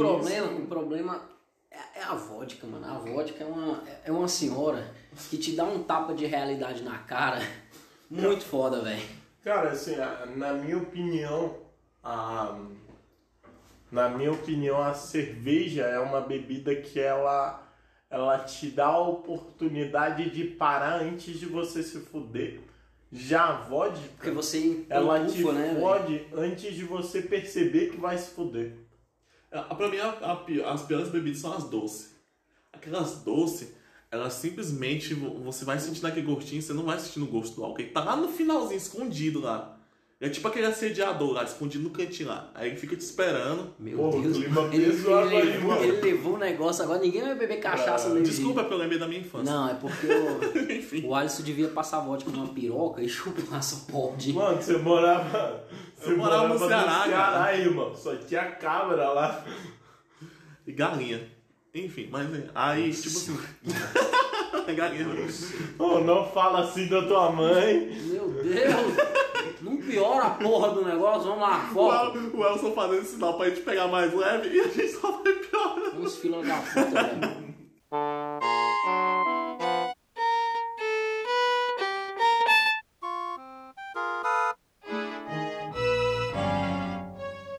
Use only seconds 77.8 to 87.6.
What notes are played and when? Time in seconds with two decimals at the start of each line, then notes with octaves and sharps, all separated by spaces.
77.93 D3 A4
78.41 A#2 G#4 A#5 C6
78.86 F#3 D4
79.25 B3 E4
79.60 F3 B4 F#5
80.17 A#4
80.79 A4
81.26 B4
81.79 G4
82.18 A#4
82.48 A5
83.02 F4 C#6
83.37 C4
83.77 G5
83.95 F4 G#4 A#4
84.24 A4 B4 F5 D#6
84.86 A3 D4 E4 G#4
85.26 D#3 G#4 D#5
85.73 A#1 B4 E6
86.32 G1 F2 F#3 G3 C#4 F5
87.17 C#5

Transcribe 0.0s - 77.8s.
problema, o problema é, é a vodka, mano. A vodka é uma, é uma senhora que te dá um tapa de realidade na cara muito foda, velho. Cara, assim, na minha opinião, a, na minha opinião, a cerveja é uma bebida que ela, ela te dá a oportunidade de parar antes de você se fuder. Já a vodka, Porque você ela te empufa, né, fode antes de você perceber que vai se fuder. Ah, Pra mim, a- a as piores bebidas são as doces. Aquelas doces, ela simplesmente, vo- você vai sentindo aquele gostinho, você não vai sentindo o gosto do álcool. Ele tá lá no finalzinho, escondido lá. É tipo aquele assediador lá, escondido no cantinho lá. Aí ele fica te esperando. Meu Pô, Deus. Ele, ele, levou, mano. ele levou um negócio, agora ninguém vai beber cachaça no Desculpa, é porque eu lembrei da minha infância. Não, é porque o, o Alisson devia passar vodka numa piroca e chupar essa porra de... Mano, você morava. Você Eu morava no Ceará, cara. aí, mano. Só tinha cabra lá. E galinha. Enfim, mas é, aí, tipo assim. É galinha. Oh, não fala assim da tua mãe. Meu Deus! Não piora a porra do negócio, vamos lá, O, foco. El, o Elson fazendo sinal pra gente pegar mais leve e a gente só vai piorando. Uns filhos da puta, velho.